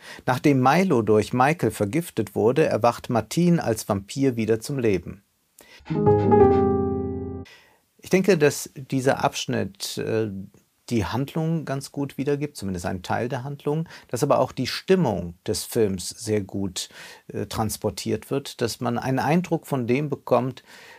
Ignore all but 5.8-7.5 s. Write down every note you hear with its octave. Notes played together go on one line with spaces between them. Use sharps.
D#3
G#3
G#2 G#4
G3 A#3
G#4
F2 G4
G4
G#3